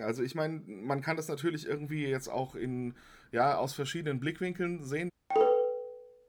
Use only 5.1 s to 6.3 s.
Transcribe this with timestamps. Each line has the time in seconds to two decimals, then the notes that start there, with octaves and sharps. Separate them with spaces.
5.30 G5
5.36 A4
5.41 B4